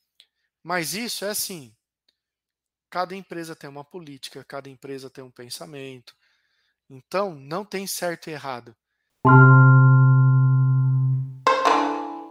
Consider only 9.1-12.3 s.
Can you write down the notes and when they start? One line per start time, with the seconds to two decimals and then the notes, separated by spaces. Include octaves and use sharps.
9.25 C3 A5 C6 F6
11.47 C5
11.65 D3 E3